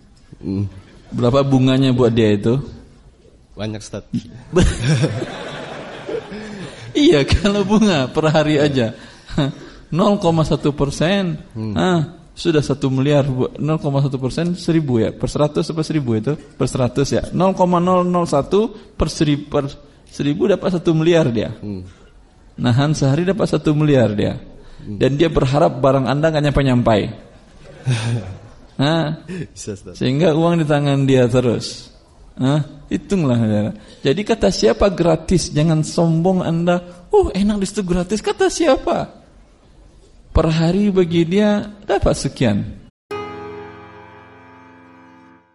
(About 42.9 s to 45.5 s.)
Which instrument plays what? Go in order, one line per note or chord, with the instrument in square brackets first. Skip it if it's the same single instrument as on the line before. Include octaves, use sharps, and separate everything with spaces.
[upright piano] F2 A2 [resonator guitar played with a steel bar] G#4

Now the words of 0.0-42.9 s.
Hmm. Berapa bunganya buat dia itu? Banyak Ustaz. iya, kalau bunga per hari aja 0,1 persen. Hmm. Ah, sudah satu miliar 0,1 persen seribu ya per seratus apa seribu itu per seratus ya 0,001 per seribu, per seribu dapat satu miliar dia hmm. nahan sehari dapat satu miliar dia hmm. dan dia berharap barang anda nggak nyampe nyampai nah, sehingga uang di tangan dia terus Nah, hitunglah saudara. Jadi kata siapa gratis, jangan sombong anda. Oh enak di situ gratis. Kata siapa? Per hari bagi dia dapat sekian